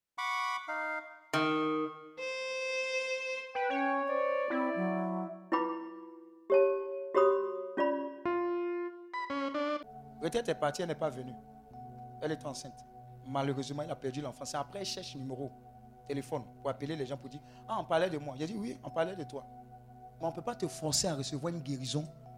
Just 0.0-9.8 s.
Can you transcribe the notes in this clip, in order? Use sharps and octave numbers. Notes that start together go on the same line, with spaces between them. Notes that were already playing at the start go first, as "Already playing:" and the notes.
F#5 B5 C#6 D6
D#4 F5
D#3
C5
B4 G5
C#4 C#5
C5 D5
C4 E4
F#3
E4 F4 B4 G5 B5 D6
G4 C#5 A5
F#4 G4 C#5 B5 D#6
C#4 F4 D5 B5
F4
B5
C#4
D4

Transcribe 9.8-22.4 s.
Retraite est partie, elle n'est pas venue. Elle est enceinte. Malheureusement, elle a perdu l'enfant. C'est après, elle cherche numéro, téléphone, pour appeler les gens pour dire Ah, on parlait de moi. J'ai dit Oui, on parlait de toi. Mais on ne peut pas te forcer à recevoir une guérison,